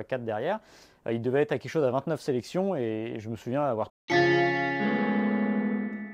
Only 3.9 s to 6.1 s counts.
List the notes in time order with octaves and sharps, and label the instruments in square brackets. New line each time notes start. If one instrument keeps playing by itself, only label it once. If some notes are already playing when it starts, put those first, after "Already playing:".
[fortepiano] C#3 F3 [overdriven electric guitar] C#4 [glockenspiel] A6 B6 C#7
[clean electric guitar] G#3 A3 B3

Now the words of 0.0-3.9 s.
4 derrière. Euh, il devait être à quelque chose à 29 sélections et je me souviens avoir